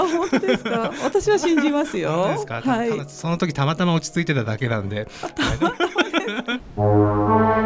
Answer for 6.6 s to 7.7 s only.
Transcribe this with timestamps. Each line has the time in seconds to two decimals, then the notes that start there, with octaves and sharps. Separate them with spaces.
6.77 G#2
7.26 A3